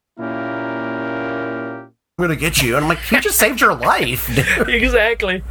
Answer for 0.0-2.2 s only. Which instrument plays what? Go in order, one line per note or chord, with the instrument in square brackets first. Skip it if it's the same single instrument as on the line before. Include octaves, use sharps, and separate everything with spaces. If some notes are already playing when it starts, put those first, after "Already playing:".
[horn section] A#2 A#3 C#4 E4 G4 A#4